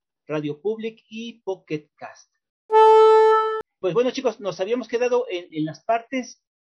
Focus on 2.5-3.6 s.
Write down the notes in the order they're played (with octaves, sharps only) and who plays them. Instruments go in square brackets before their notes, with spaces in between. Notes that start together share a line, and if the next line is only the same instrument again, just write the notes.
[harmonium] A4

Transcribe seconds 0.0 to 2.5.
Radio Public y Pocket Cast.